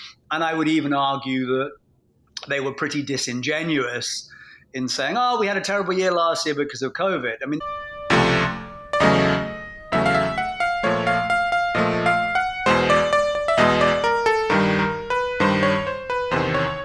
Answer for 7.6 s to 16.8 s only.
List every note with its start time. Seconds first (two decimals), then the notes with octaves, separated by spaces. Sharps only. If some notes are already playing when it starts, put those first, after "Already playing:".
Already playing: D5
8.10 C#2 C3 F3 A3
8.93 D5
9.00 E2 C#3 F#3 A3 D#5
9.92 E2 C#3 F#3 A3 E5
10.06 F5
10.14 E5
10.38 F#5
10.60 F5
10.83 A#2 F3 A3 C#5
11.07 F5
11.30 F5
11.52 F5
11.75 A#2 F3 A3 D#5
12.06 F5
12.35 F#5
12.66 E2 B2 G#3 C5
12.90 D5
13.13 D5
13.35 D5
13.48 E5
13.57 E2 B2 G#3 D#5
13.81 D5
14.04 A#4
14.26 A4
14.50 G2 D#3 G3 A#4
14.79 A#4
15.10 B4
15.40 G2 D#3 G3 C5
15.63 C#5
15.87 C5
16.10 B4
16.31 E2 C3 D#3 C5
16.54 C#5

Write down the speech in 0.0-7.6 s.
And I would even argue that they were pretty disingenuous in saying, "Oh, we had a terrible year last year because of COVID." I mean,